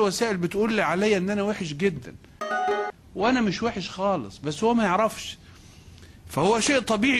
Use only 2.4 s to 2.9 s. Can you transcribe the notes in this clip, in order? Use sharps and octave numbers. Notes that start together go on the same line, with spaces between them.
D#5
G#4 F#5
G#4 D#5